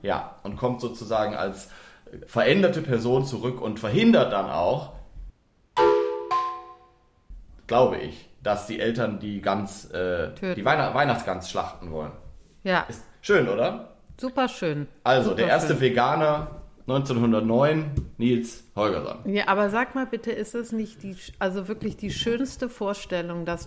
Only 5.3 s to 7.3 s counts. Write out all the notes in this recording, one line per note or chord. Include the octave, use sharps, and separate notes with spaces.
F4 G#4 B4 A5 B5
F#5 C6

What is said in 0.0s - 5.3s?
ja, und kommt sozusagen als veränderte Person zurück und verhindert dann auch,